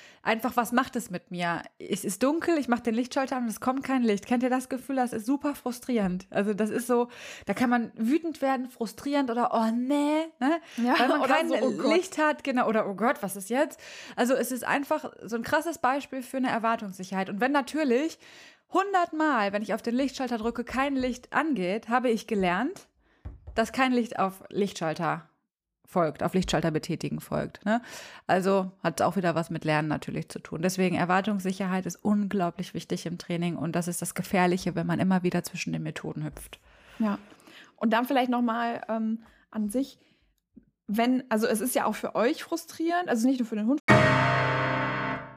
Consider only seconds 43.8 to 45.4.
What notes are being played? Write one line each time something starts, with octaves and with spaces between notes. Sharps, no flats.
G#1 G2 C3 D#5 A#6 C#7